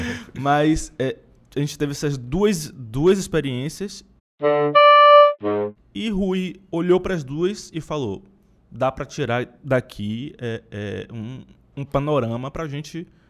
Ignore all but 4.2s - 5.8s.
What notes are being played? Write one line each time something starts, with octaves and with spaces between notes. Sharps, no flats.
D3
D5
G#2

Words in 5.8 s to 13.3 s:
e Rui olhou para as duas e falou: dá para tirar daqui é, é, um, um panorama para a gente